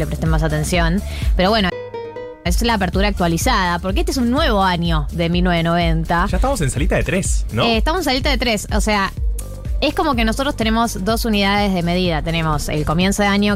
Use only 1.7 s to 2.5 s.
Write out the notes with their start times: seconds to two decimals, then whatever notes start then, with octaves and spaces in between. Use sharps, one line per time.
1.71 G#2 B4
1.94 A#4
2.04 D#4
2.16 B4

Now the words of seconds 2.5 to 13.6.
es la apertura actualizada, porque este es un nuevo año de 1990. Ya estamos en salita de tres, ¿no? Eh, estamos en salita de tres. O sea, es como que nosotros tenemos dos unidades de medida. Tenemos el comienzo de año,